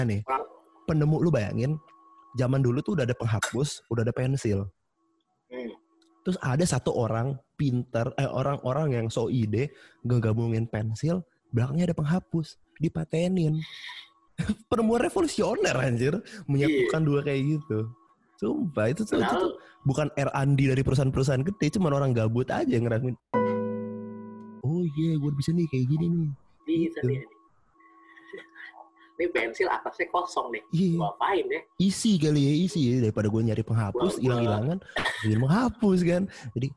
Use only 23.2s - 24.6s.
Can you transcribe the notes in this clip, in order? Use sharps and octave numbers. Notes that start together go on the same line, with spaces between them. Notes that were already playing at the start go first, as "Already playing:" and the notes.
A2 G3 B4 B5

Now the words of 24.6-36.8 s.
oh iya gue bisa nih kayak gini nih. bisa gitu. nih. Ini pensil atasnya kosong nih. Iya, Gua apain ya? isi kali ya, isi ya. Daripada gue nyari penghapus, Gua- hilang-hilangan, ingin menghapus kan. Jadi,